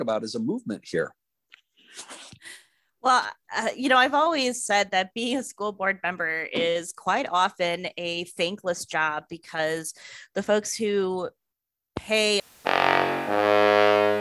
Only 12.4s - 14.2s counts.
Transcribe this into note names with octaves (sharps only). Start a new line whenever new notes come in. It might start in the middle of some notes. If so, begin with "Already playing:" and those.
F#1
G#2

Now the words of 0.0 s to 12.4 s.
about as a movement here. Well, uh, you know, I've always said that being a school board member is quite often a thankless job because the folks who pay